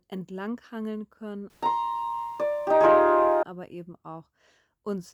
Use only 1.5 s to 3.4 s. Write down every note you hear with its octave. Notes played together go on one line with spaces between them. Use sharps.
A#5 C6
D5
D#4 G4
D#4 F4 G4 G#4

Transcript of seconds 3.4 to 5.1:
aber eben auch uns